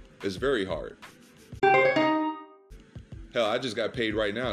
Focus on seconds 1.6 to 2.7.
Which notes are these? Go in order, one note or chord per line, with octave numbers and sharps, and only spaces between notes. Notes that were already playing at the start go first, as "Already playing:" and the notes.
G4
C5
C#5
D#4